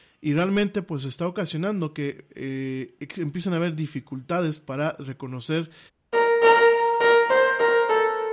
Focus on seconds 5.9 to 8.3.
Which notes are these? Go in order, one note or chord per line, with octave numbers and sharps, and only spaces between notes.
A#4
A#4
A#4
C5
A#4
A4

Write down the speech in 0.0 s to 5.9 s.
y realmente pues está ocasionando que eh, empiezan a haber dificultades para reconocer